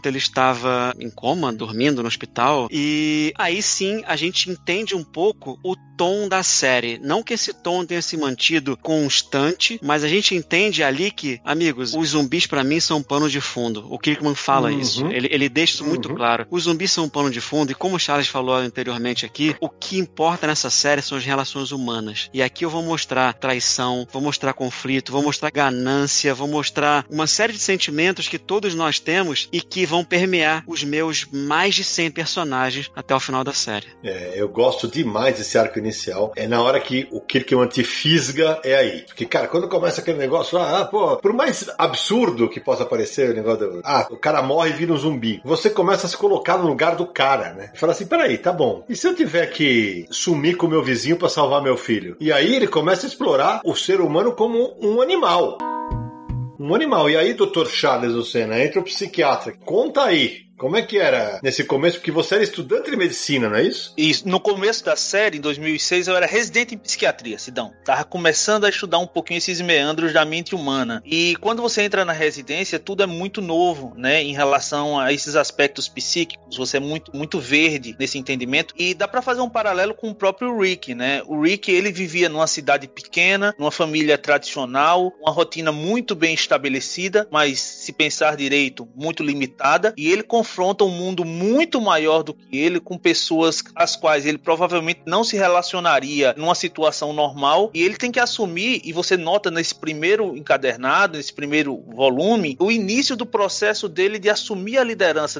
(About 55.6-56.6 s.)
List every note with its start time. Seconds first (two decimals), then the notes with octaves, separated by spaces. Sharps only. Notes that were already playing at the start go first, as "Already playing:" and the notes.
Already playing: B3 D#4
55.91 A#2
56.29 B2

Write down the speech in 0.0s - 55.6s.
ele estava em coma, dormindo no hospital. E aí sim a gente entende um pouco o tom da série. Não que esse tom tenha se mantido constante, mas a gente entende ali que, amigos, os zumbis para mim são um pano de fundo. O Kirkman fala uhum. isso. Ele, ele deixa isso muito uhum. claro. Os zumbis são um pano de fundo e como o Charles falou anteriormente aqui, o que importa nessa série são as relações humanas. E aqui eu vou mostrar traição, vou mostrar conflito, vou mostrar ganância, vou mostrar uma série de sentimentos que todos nós temos e que vão permear os meus mais de 100 personagens até o final da série. É, eu gosto demais desse arco inicial. É na hora que o Kirkman te fisga, é aí. Porque, cara, quando começa aquele negócio, ah, pô, por mais absurdo que possa parecer o negócio do, ah, o cara morre e vira um zumbi, você começa a se colocar no lugar do cara, né? Fala assim, peraí, tá bom. E se eu tiver que sumir com o meu vizinho para salvar meu filho? E aí ele começa a explorar o ser humano como um animal.